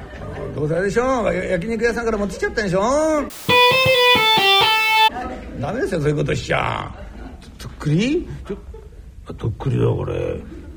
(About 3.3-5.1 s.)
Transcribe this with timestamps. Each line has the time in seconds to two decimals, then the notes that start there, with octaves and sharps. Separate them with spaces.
3.49 B4
3.72 C5
3.86 C5
3.94 B4
4.16 A4
4.38 G4
4.61 A4